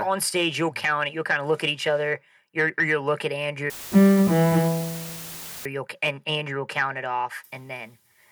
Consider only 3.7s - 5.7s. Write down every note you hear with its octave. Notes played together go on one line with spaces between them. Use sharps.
G3
E3